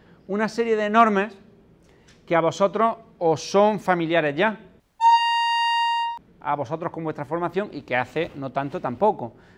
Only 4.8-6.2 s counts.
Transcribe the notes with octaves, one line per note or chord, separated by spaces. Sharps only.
A#5